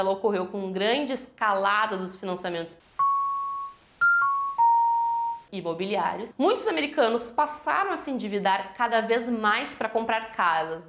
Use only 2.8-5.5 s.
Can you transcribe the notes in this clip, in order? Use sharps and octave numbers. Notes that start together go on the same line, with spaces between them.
C#6
F6
C#6
A#5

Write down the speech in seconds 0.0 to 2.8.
ela ocorreu com grande escalada dos financiamentos